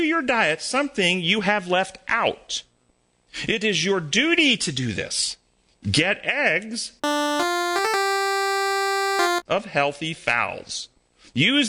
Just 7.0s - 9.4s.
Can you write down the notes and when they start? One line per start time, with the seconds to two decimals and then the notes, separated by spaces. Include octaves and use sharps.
7.04 D4
7.40 F4
7.76 G4
7.84 A4
7.94 G4
9.19 F4